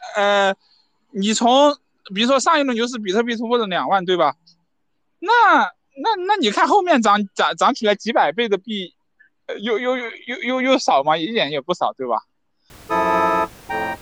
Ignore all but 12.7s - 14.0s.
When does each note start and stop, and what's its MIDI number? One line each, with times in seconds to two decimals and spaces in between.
12.90 13.44 42
12.90 13.44 53
12.90 13.44 64
12.90 13.44 69
12.90 13.44 87
13.70 13.93 41
13.70 13.93 45
13.70 13.93 79
13.70 13.93 82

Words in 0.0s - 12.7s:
呃，你从比如说上一轮牛市，比特币突破了两万，对吧？那那那你看后面涨涨涨起来几百倍的币，又又又又又又少吗？一点也不少，对吧？